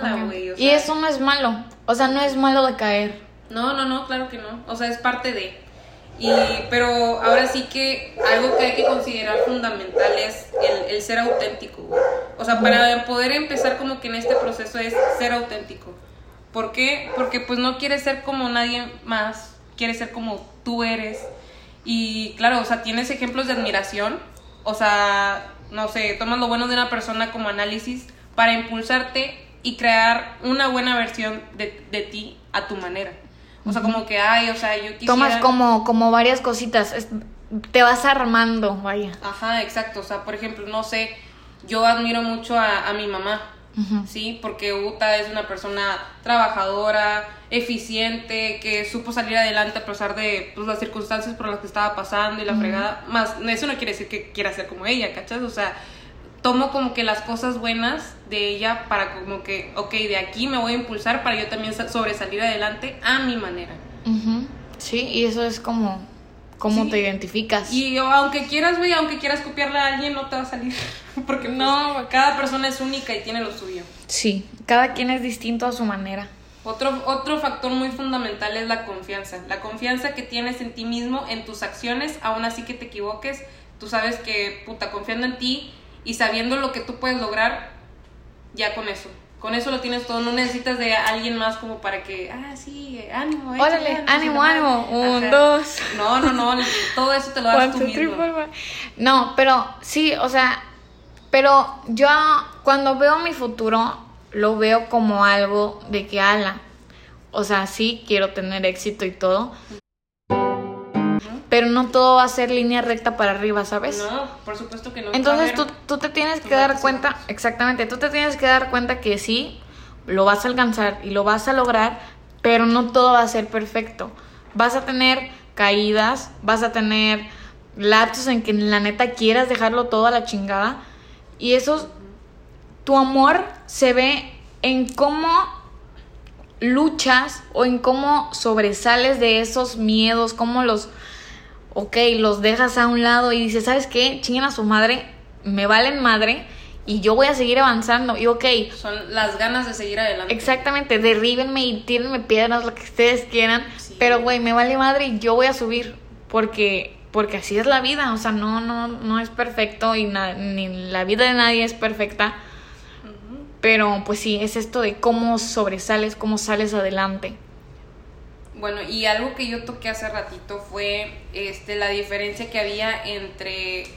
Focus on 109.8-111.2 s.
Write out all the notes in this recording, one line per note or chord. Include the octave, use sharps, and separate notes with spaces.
G3 B3 G4 B4
D#3 G#3 D#4